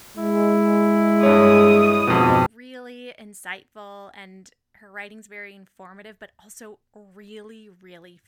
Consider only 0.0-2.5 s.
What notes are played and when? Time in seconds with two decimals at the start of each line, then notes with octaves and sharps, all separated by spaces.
0.17 G#3 E4
1.23 G2 C#5 D#6
2.07 F2 G#2 B2